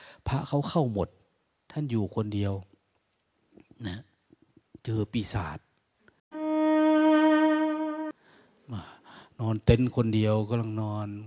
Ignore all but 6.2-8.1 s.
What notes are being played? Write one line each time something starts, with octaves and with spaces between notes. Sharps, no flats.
D#4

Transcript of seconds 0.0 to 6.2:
พระเขาเข้าหมดท่านอยู่คนเดียวนะเจอปีศาจ